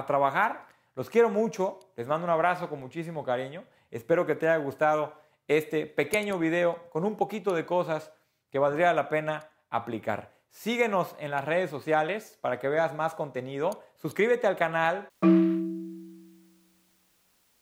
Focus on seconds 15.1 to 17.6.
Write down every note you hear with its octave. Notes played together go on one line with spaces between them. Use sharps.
F#3 E4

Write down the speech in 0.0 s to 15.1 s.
trabajar. Los quiero mucho, les mando un abrazo con muchísimo cariño. Espero que te haya gustado este pequeño video con un poquito de cosas que valdría la pena aplicar. Síguenos en las redes sociales para que veas más contenido. Suscríbete al canal